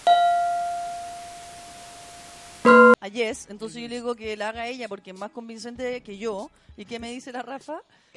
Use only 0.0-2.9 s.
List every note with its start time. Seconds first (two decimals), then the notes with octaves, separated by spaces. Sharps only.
0.07 F5
2.65 A#3 B4 C6 F6